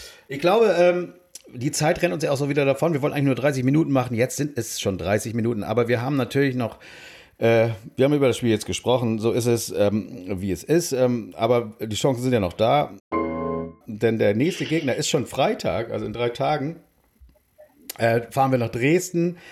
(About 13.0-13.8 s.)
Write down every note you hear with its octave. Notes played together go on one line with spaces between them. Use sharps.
E2 C#3 E3 A3 C6 C7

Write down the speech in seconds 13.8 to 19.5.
Denn der nächste Gegner ist schon Freitag, also in drei Tagen. Äh, fahren wir nach Dresden.